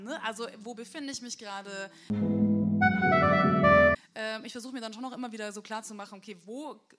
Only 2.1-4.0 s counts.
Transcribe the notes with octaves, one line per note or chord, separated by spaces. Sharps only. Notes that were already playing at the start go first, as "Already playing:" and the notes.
Already playing: G#2
E3 B3
G#2
E3 B3
F#2 F#5
D3 G#3 B3 F#4 F#5
E5
F#2 D5
E5
D3 G#3 B3 F#4
E2 D5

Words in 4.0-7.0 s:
Ähm, ich versuche mir dann schon auch immer wieder so klar zu machen, okay, wo